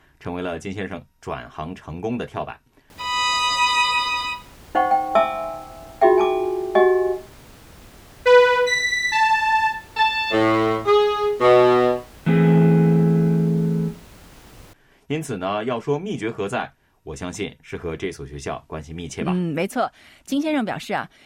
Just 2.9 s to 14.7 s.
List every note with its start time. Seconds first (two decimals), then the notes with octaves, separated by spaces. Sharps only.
3.03 B5 D#6
4.75 D#4 C5 F#5 G5 C#6
4.91 G5
5.15 E5 G#5 A5 C6 D6 E6
6.01 D#4 F4 F#4 G#4 E5 G5
6.18 G#5 A5 D6
6.75 F#4 G4 D#5 F#5 G#5
8.26 B4
8.66 B6
9.12 A5
9.97 A5
10.31 A2
10.86 G#4
11.41 B2
12.26 E3 A3 C4 G#4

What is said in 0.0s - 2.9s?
成为了金先生转行成功的跳板，